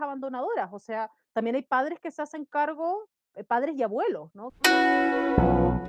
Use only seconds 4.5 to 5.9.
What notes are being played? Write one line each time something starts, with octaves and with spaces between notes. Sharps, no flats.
C#4 E4 F#4 B4
B1 F3